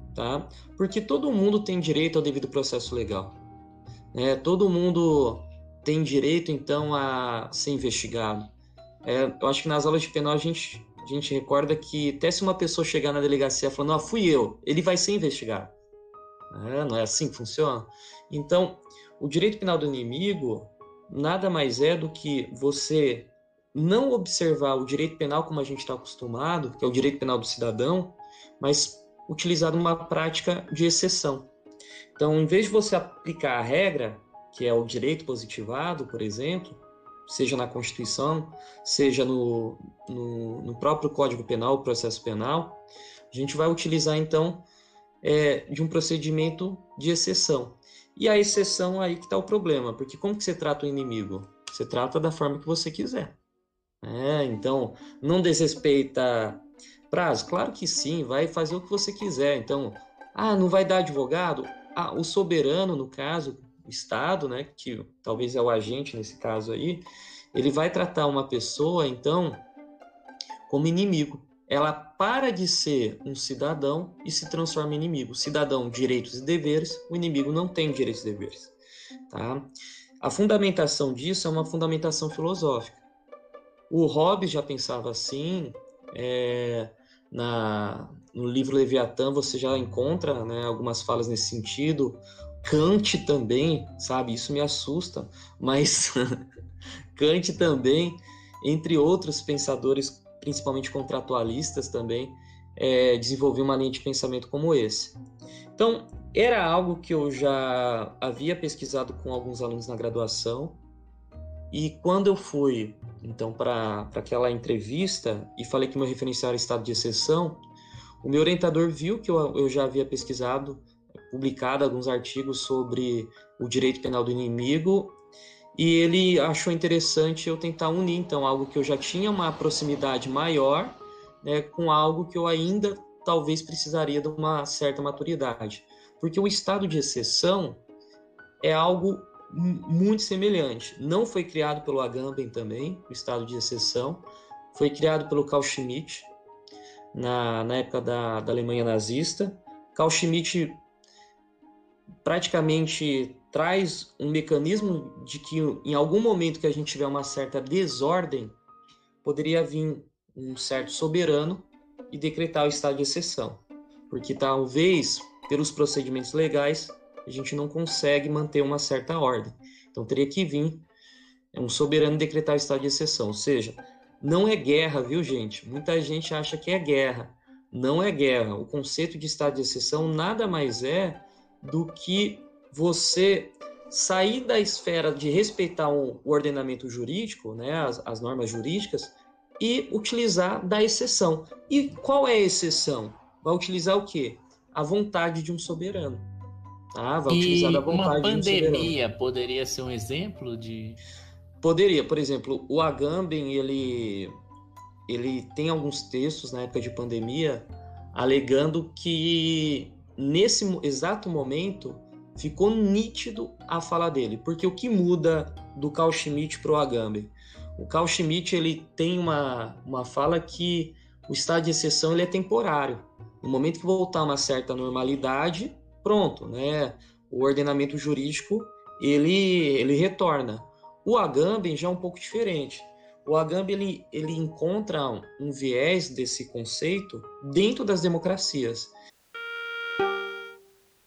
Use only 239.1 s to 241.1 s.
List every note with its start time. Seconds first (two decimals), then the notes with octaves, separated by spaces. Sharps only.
239.35 A#4
239.99 G4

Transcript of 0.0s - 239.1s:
tá? Porque todo mundo tem direito ao devido processo legal, né? Todo mundo tem direito, então, a ser investigado. É, eu acho que nas aulas de penal a gente, a gente recorda que até se uma pessoa chegar na delegacia falando, ah, fui eu, ele vai ser investigado. É, não é assim que funciona? Então, o direito penal do inimigo nada mais é do que você não observar o direito penal como a gente está acostumado, que é o direito penal do cidadão, mas utilizar uma prática de exceção. Então, em vez de você aplicar a regra, que é o direito positivado, por exemplo, seja na Constituição, seja no, no, no próprio Código Penal, processo penal, a gente vai utilizar então é, de um procedimento de exceção. E a exceção aí que está o problema, porque como que você trata o inimigo? Você trata da forma que você quiser. É, então, não desrespeita prazo? Claro que sim, vai fazer o que você quiser. Então, ah, não vai dar advogado? Ah, o soberano, no caso, Estado, né, que talvez é o agente nesse caso aí, ele vai tratar uma pessoa, então, como inimigo. Ela para de ser um cidadão e se transforma em inimigo. Cidadão, direitos e deveres, o inimigo não tem direitos e deveres. Tá? A fundamentação disso é uma fundamentação filosófica. O Hobbes já pensava assim, é, na, no livro Leviatã você já encontra né, algumas falas nesse sentido. Kant também, sabe? Isso me assusta, mas Kant também, entre outros pensadores, principalmente contratualistas também, é, desenvolveu uma linha de pensamento como esse. Então, era algo que eu já havia pesquisado com alguns alunos na graduação, e quando eu fui, então, para aquela entrevista e falei que meu referencial era estado de exceção, o meu orientador viu que eu, eu já havia pesquisado publicado alguns artigos sobre o direito penal do inimigo e ele achou interessante eu tentar unir então algo que eu já tinha uma proximidade maior né, com algo que eu ainda talvez precisaria de uma certa maturidade, porque o estado de exceção é algo muito semelhante. Não foi criado pelo Agamben também, o estado de exceção, foi criado pelo Carl Schmitt na, na época da, da Alemanha nazista. Carl Schmitt praticamente traz um mecanismo de que em algum momento que a gente tiver uma certa desordem, poderia vir um certo soberano e decretar o estado de exceção. Porque talvez, pelos procedimentos legais, a gente não consegue manter uma certa ordem. Então teria que vir um soberano decretar o estado de exceção. Ou seja, não é guerra, viu, gente? Muita gente acha que é guerra. Não é guerra. O conceito de estado de exceção nada mais é do que você sair da esfera de respeitar o ordenamento jurídico, né, as, as normas jurídicas, e utilizar da exceção. E qual é a exceção? Vai utilizar o quê? A vontade de um soberano. Tá? Vai e utilizar da vontade uma pandemia de um poderia ser um exemplo de... Poderia, por exemplo, o Agamben, ele, ele tem alguns textos na época de pandemia alegando que nesse exato momento ficou nítido a fala dele, porque o que muda do Carl Schmitt para o Agamben? O Carl Schmitt ele tem uma, uma fala que o estado de exceção ele é temporário. No momento que voltar uma certa normalidade, pronto, né? O ordenamento jurídico ele, ele retorna. O Agamben já é um pouco diferente. O Agamben ele, ele encontra um viés desse conceito dentro das democracias.